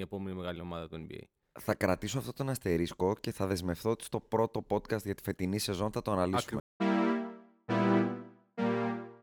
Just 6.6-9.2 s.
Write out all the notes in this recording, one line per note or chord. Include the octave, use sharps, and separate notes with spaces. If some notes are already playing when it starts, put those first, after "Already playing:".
G3 A#3 E4
A#2 G3 B3 E4
A#2 G3 A#3